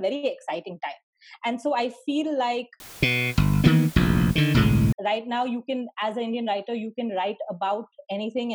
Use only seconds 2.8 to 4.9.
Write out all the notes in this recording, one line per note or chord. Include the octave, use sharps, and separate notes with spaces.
B2
G1
D#3 E3 A#3 B3
F1 A#1 E2
D3 D#3
G1 C2 A2 G#3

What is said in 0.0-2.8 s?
very exciting time. And so I feel like